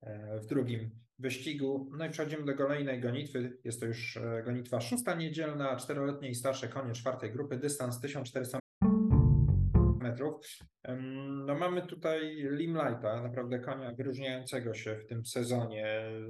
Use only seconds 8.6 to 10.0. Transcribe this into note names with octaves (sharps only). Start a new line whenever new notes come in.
G3 A3
F#1 C2 A#2 D3
F#1
C#2 A2 F3 G#3